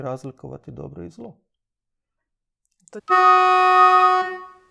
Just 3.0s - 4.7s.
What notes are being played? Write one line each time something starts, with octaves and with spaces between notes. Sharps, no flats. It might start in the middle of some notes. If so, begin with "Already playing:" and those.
F#4 D#6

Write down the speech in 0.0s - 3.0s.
razlikovati dobro i zlo. To